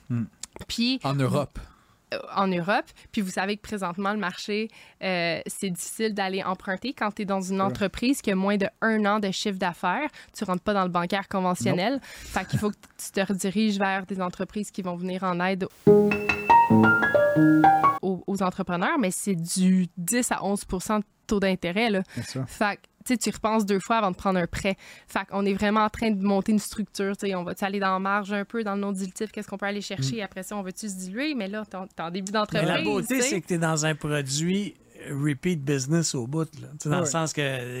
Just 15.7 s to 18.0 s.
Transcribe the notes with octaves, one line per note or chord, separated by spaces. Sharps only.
G#3
E7
E7
A#5
A2
F6
G#6
D5
D#3
G5
C#6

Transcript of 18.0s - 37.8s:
aux, aux entrepreneurs, mais c'est du 10 à 11 de taux d'intérêt. Fait que, tu repenses deux fois avant de prendre un prêt. Fait qu'on est vraiment en train de monter une structure. Tu sais, on va aller dans la marge un peu, dans le non-dilutif, qu'est-ce qu'on peut aller chercher. Après ça, on va-tu se diluer? Mais là, t'es en- début d'entreprise. la beauté, c'est que tu es dans un produit repeat business au bout. Là. Dans le sens que